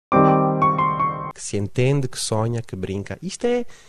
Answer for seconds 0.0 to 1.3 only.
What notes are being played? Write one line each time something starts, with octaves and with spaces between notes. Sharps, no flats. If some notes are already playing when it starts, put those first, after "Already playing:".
D#3 G3 C4 D6
D6
C#6
C6
C#6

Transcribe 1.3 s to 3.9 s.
que se entende, que sonha, que brinca. Isto é.